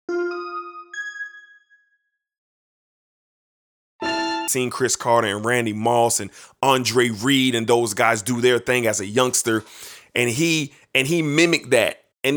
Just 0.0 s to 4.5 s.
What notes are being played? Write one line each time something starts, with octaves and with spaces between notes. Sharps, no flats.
F4
D#6
G#6
E4 A5 F6 A6